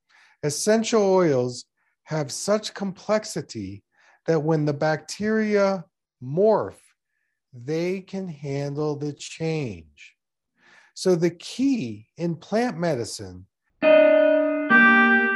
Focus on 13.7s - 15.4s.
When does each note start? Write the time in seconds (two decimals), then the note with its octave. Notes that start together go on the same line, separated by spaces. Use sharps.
13.83 D4 D#5
14.70 A#3 G4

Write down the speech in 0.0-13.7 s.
Essential oils have such complexity that when the bacteria morph, they can handle the change. So, the key in plant medicine